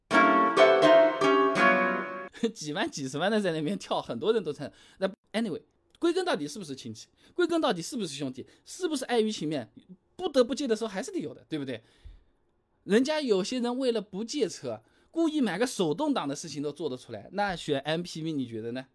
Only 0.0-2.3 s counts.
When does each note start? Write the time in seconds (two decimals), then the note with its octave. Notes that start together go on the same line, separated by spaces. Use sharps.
0.11 G3 A3 A#3 C#4 E4
0.57 G4 A4 B4 C5 E5 F#5
0.82 D#4 F4 F#4 C5 E5
1.21 C#4 G4
1.55 F#3 G3 B3 F4 C#5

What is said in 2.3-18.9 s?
几万、几十万的在那边跳，很多人都在。那 anyway，归根到底是不是亲戚？归根到底是不是兄弟？是不是碍于情面，不得不借的时候还是得有的，对不对？人家有些人为了不借车。故意买个手动挡的事情都做得出来，那选 MPV 你觉得呢？